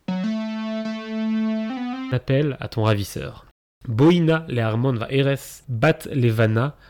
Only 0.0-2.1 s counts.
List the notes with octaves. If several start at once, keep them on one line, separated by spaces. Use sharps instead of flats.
F#3
A3
A3
C4
B3
C4